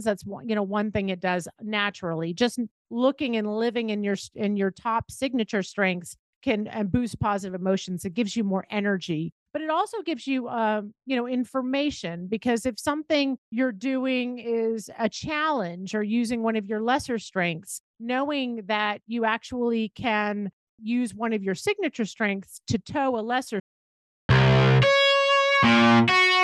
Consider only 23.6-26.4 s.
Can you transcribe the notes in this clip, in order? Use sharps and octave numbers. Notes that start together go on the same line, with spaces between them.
C2
C#5
A#2
F#4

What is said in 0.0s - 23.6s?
That's one you know one thing it does naturally. Just looking and living in your in your top signature strengths can and boost positive emotions it gives you more energy but it also gives you um, you know information because if something you're doing is a challenge or using one of your lesser strengths knowing that you actually can use one of your signature strengths to tow a lesser